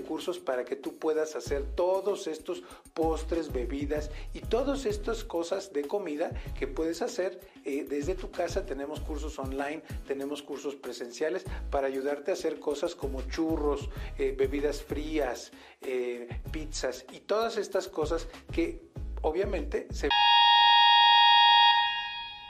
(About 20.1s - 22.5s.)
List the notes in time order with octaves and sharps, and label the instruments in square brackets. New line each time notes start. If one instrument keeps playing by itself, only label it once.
[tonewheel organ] G#5 A#5